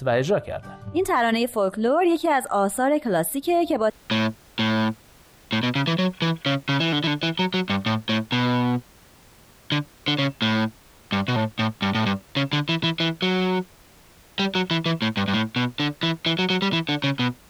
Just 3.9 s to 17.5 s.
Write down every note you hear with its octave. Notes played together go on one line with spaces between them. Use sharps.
A2
A2
A2
B2
C#3
E3
F#3
E3
C#3
C#3
E3
D3
E3
D3
E3
F#3
F#3
G2
A2
A2
B2
D3
D3
C#3
A2
G2
B2
A2
A2
G2
A2
G2
C#3
D3
E3
E3
E3
F#3
G3
F#3
E3
E3
A2
G2
G2
A2
B2
D3
E3
E3
F#3
F#3
G3
E3
D3
C#3
B2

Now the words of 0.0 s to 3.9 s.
و اجرا کردن. این ترانه فولکلور یکی از آثار کلاسیکه که با